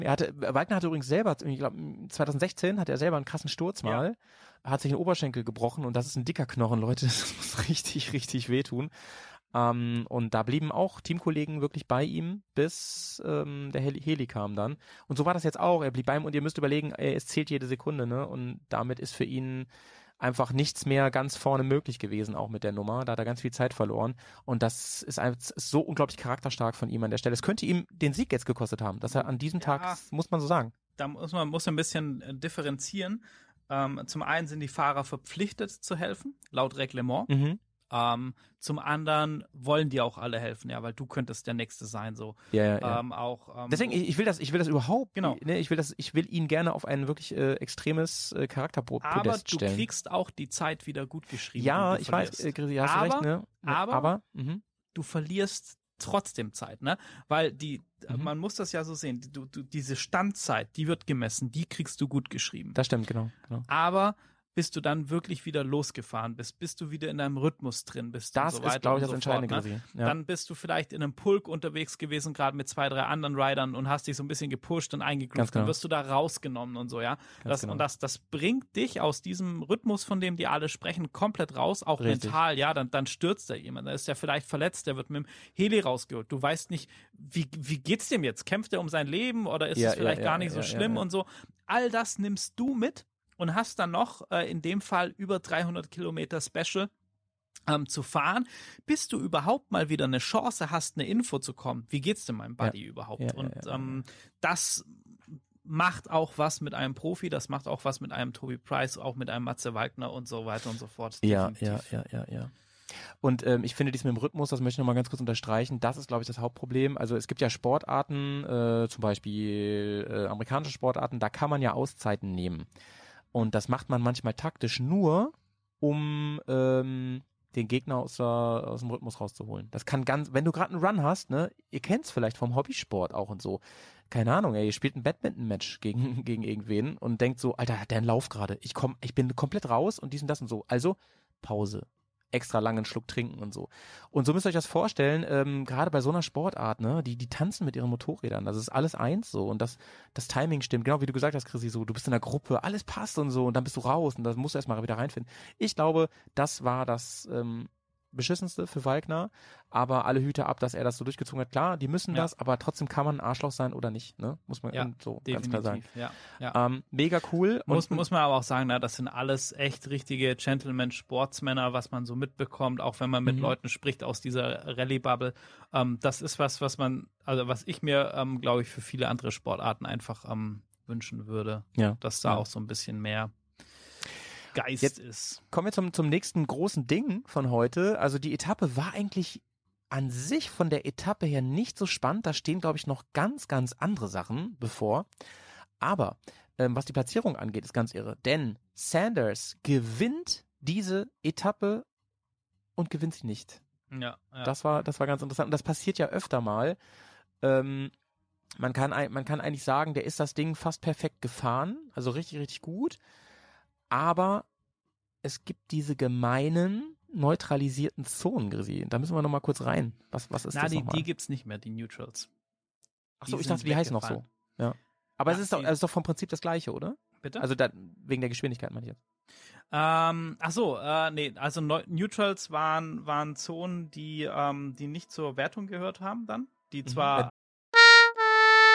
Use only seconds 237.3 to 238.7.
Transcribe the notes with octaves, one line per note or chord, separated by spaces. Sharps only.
A#4
A4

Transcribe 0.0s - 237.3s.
Er hatte, Wagner hatte übrigens selber, ich glaube, 2016 hatte er selber einen krassen Sturz mal, hat sich den Oberschenkel gebrochen und das ist ein dicker Knochen, Leute. Das muss richtig, richtig wehtun. Ähm, und da blieben auch Teamkollegen wirklich bei ihm, bis ähm, der Heli, Heli kam dann. Und so war das jetzt auch. Er blieb bei ihm und ihr müsst überlegen, ey, es zählt jede Sekunde, ne? Und damit ist für ihn einfach nichts mehr ganz vorne möglich gewesen, auch mit der Nummer. Da hat er ganz viel Zeit verloren. Und das ist, ein, ist so unglaublich charakterstark von ihm an der Stelle. Es könnte ihm den Sieg jetzt gekostet haben, dass er an diesem Ja. Tag, muss man so sagen. Da muss man muss ein bisschen äh, differenzieren. Ähm, zum einen sind die Fahrer verpflichtet zu helfen, laut Reglement. Mhm. Ähm, zum anderen wollen die auch alle helfen, ja, weil du könntest der Nächste sein, so. Ja, ja, ja. Ähm, auch, ähm, Deswegen, ich, ich will das, ich will das überhaupt, Genau. ne, ich will das, ich will ihn gerne auf ein wirklich äh, extremes äh, aber Charakterpodest du stellen. kriegst auch die Zeit wieder gut geschrieben. ja, ich weiß, verlierst. äh, Grisi, hast Aber- du recht, ne? aber- aber mhm. du verlierst trotzdem Zeit, ne? Weil die, Mhm. man muss das ja so sehen, du, du, diese Standzeit, die wird gemessen, die kriegst du gut geschrieben. das stimmt, genau, genau. Aber bis du dann wirklich wieder losgefahren bist, bis du wieder in deinem Rhythmus drin bist Das und so weiter ist, glaube ich, das so Entscheidende, fort, ne? Ja. Dann bist du vielleicht in einem Pulk unterwegs gewesen, gerade mit zwei, drei anderen Riders und hast dich so ein bisschen gepusht und eingegroovt. genau. Dann wirst du da rausgenommen und so, ja. Das, genau. Und das, das bringt dich aus diesem Rhythmus, von dem die alle sprechen, komplett raus, auch Richtig. mental, ja. Dann, dann stürzt da jemand, da ist der vielleicht verletzt, der wird mit dem Heli rausgeholt. Du weißt nicht, wie, wie geht's dem jetzt? Kämpft er um sein Leben oder ist Ja, es vielleicht ja, gar ja, nicht so ja, ja, schlimm ja. und so? All das nimmst du mit und hast dann noch äh, in dem Fall über 300 Kilometer Special ähm, zu fahren, bis du überhaupt mal wieder eine Chance hast, eine Info zu kommen. Wie geht's denn meinem Buddy überhaupt? Ja, ja, und ja, ähm, das macht auch was mit einem Profi, das macht auch was mit einem Toby Price, auch mit einem Matze Wagner und so weiter und so fort. Ja, Definitiv. ja, ja, ja, ja. Und ähm, ich finde dies mit dem Rhythmus, das möchte ich nochmal ganz kurz unterstreichen, das ist, glaube ich, das Hauptproblem. Also es gibt ja Sportarten, äh, zum Beispiel äh, amerikanische Sportarten, da kann man ja Auszeiten nehmen. Und das macht man manchmal taktisch nur, um ähm, den Gegner aus, der, aus dem Rhythmus rauszuholen. Das kann ganz, wenn du gerade einen Run hast, ne, ihr kennt's vielleicht vom Hobbysport auch und so. Keine Ahnung, ey, ihr spielt ein Badminton-Match gegen, gegen irgendwen und denkt so, Alter, hat der einen Lauf gerade. Ich komm, ich bin komplett raus und dies und das und so. Also, Pause. Extra langen Schluck trinken und so. Und so müsst ihr euch das vorstellen, ähm, gerade bei so einer Sportart, ne, die, die tanzen mit ihren Motorrädern. Das ist alles eins so und das, das Timing stimmt. Genau wie du gesagt hast, Chrissy, so, du bist in der Gruppe, alles passt und so und dann bist du raus und das musst du erstmal wieder reinfinden. Ich glaube, das war das, ähm, beschissenste für Wagner, aber alle Hüte ab, dass er das so durchgezogen hat. Klar, die müssen Ja. das, aber trotzdem kann man ein Arschloch sein oder nicht, ne? Muss man Ja, so ganz klar sagen. definitiv. Ja, ja. Ähm, mega cool. Muss, und, muss man aber auch sagen, na, das sind alles echt richtige Gentleman-Sportsmänner, was man so mitbekommt, auch wenn man mit Mhm. Leuten spricht aus dieser Rallye-Bubble. Ähm, das ist was, was man, also was ich mir, ähm, glaube ich, für viele andere Sportarten einfach ähm, wünschen würde, ja. dass da Ja. auch so ein bisschen mehr Geist Jetzt- ist. Kommen wir zum, zum nächsten großen Ding von heute. Also die Etappe war eigentlich an sich von der Etappe her nicht so spannend. Da stehen, glaube ich, noch ganz, ganz andere Sachen bevor. Aber ähm, was die Platzierung angeht, ist ganz irre. Denn Sanders gewinnt diese Etappe und gewinnt sie nicht. Ja, ja. Das war, das war ganz interessant. Und das passiert ja öfter mal. Ähm, man kann, man kann eigentlich sagen, der ist das Ding fast perfekt gefahren. Also richtig, richtig gut. Aber es gibt diese gemeinen, neutralisierten Zonen, Grisi. Da müssen wir noch mal kurz rein. Was, was ist Na, das die, nochmal? die gibt's nicht mehr, die Neutrals. Ach so, die ich dachte, die heißen noch so. Ja. Aber es Ja, ist doch, die- es ist doch vom Prinzip das gleiche, oder? Bitte? Also da, wegen der Geschwindigkeit meine ich jetzt. Ähm, ach so, äh, nee, also Neu Neutrals waren waren Zonen, die ähm, die nicht zur Wertung gehört haben dann. Die zwar, Mhm.